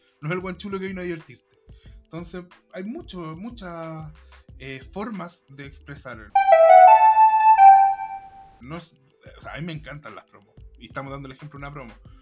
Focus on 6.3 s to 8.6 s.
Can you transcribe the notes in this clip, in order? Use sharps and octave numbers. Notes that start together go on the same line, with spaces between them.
G5
E5
F#5
A5
A5
G5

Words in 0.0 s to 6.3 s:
No es el Guanchulo que vino a divertirte. Entonces, hay mucho, muchas eh, formas de expresar.